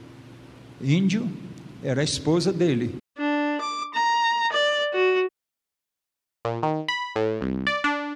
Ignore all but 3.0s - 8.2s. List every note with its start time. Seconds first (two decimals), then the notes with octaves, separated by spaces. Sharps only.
3.18 D4
3.61 D6
3.94 A#5
4.52 D5
4.93 F#4
6.45 A#2
6.63 D#3
6.88 B5
7.16 A2
7.41 C2
7.67 D5
7.84 D4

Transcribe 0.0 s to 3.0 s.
índio, era a esposa dele.